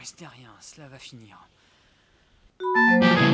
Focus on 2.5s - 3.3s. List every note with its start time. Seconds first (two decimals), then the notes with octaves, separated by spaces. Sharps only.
2.60 F#4 B5
2.75 A#3 A5
2.87 F#3 A#3 C5
3.02 F3 F#3 G4 G#5
3.16 C#3 G3 A3 B3 E4 G#4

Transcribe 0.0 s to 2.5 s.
ce n'est rien, cela va finir.